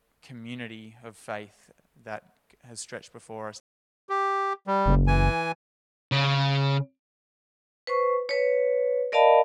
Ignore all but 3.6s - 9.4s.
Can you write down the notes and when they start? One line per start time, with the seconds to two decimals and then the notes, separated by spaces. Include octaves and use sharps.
4.09 G4
4.67 G3
4.86 F#1
5.07 E3 G#5
6.12 C#3
7.87 B4 C5 C#6
8.29 B4 C#5
9.12 A#4 D5 D#5 F5 A5 B5